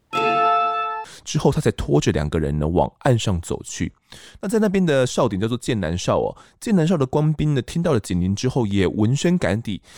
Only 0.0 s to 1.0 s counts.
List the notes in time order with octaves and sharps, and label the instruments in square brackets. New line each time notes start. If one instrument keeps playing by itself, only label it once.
[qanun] A4 F5 G#5 [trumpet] A5 [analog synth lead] E6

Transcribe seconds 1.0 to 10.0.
之后他才拖着两个人呢往岸上走去。那在那边的哨点叫做剑南哨哦，剑南哨的官兵呢听到了警铃之后，也闻声赶抵，